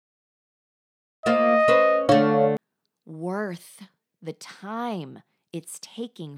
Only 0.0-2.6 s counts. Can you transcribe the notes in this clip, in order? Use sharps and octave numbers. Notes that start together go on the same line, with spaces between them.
A#3 F4 C5 D#5
C#4 B4 C5
D3 A3 D4 C#5 F5